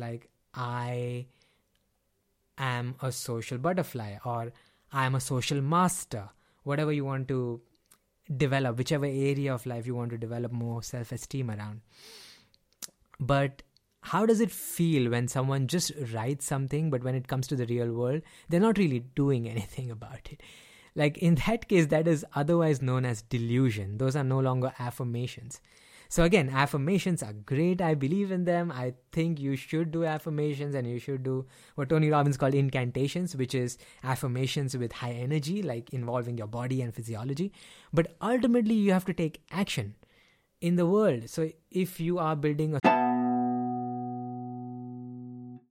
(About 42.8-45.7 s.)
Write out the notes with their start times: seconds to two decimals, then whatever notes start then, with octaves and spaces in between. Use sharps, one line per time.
42.84 B2 B3 E5 A5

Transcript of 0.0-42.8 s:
like I am a social butterfly or I am a social master. Whatever you want to develop whichever area of life you want to develop more self-esteem around. But how does it feel when someone just writes something but when it comes to the real world they're not really doing anything about it like in that case, that is otherwise known as delusion. Those are no longer affirmations. So again, affirmations are great. I believe in them. I think you should do affirmations and you should do what Tony Robbins called incantations, which is affirmations with high energy, like involving your body and physiology. But ultimately, you have to take action in the world. So if you are building a